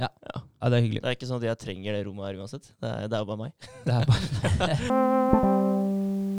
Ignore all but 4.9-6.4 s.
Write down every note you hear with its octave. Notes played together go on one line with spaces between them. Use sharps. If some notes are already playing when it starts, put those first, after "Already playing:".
Already playing: A3 C4
A3
G3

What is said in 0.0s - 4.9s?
Ja. ja, det er hyggelig. Det er ikke sånn at jeg trenger det rommet her uansett. Det er, det er jo bare meg. Det er bare,